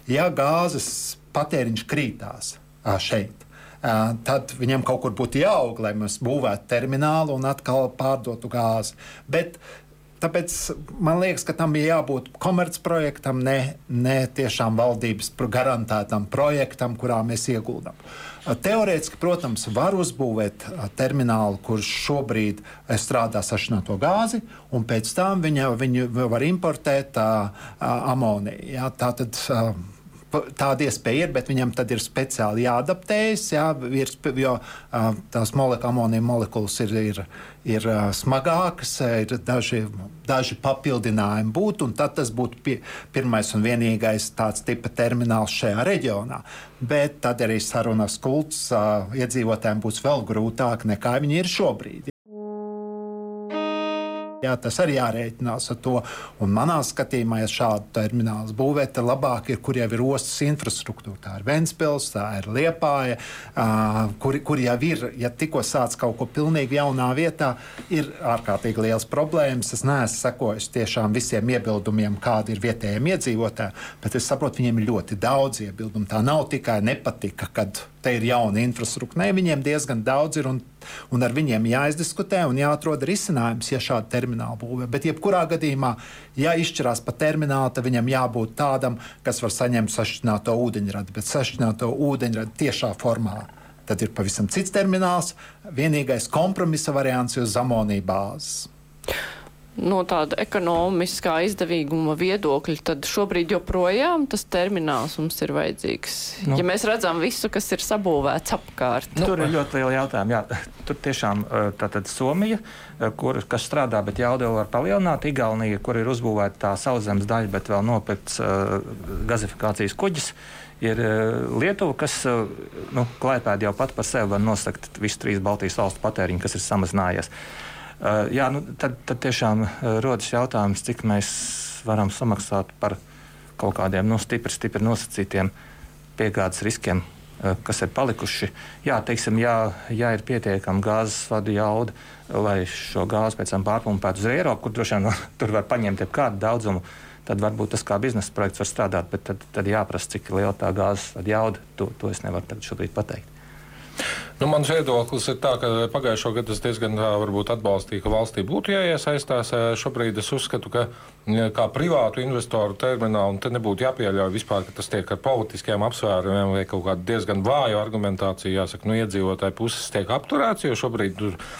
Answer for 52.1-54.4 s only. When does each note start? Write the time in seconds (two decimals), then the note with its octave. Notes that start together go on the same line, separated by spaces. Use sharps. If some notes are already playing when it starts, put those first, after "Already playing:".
52.28 G#3
53.50 D#4